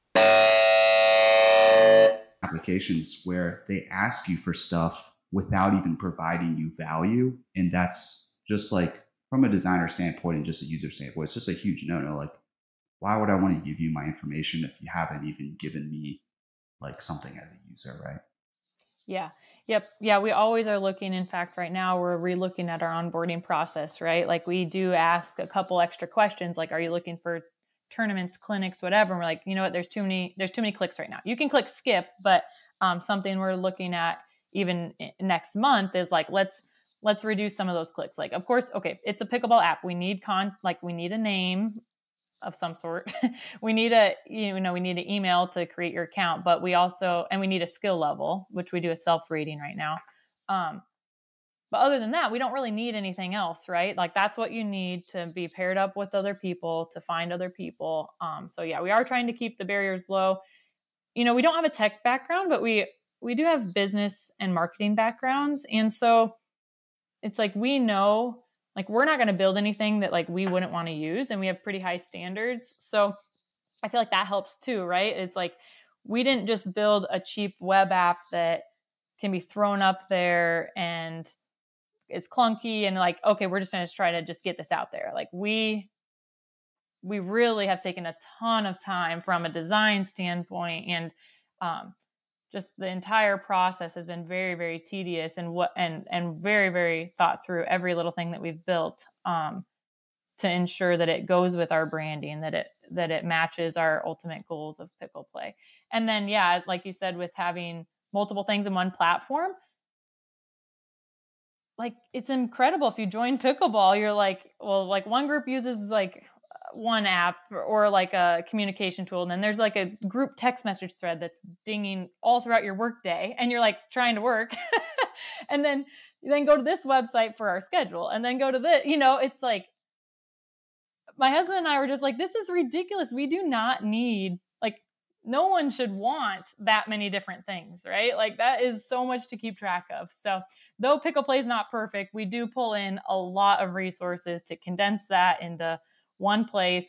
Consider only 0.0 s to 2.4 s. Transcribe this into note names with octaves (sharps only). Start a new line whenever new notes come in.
C#5 E5